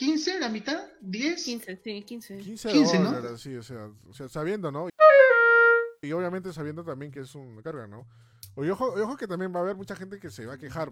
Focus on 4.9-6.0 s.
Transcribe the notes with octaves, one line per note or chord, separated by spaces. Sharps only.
D#5
C#5
C5
A#4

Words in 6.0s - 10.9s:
Y obviamente sabiendo también que es una carga, ¿no? Oye, ojo, ojo que también va a haber mucha gente que se va a quejar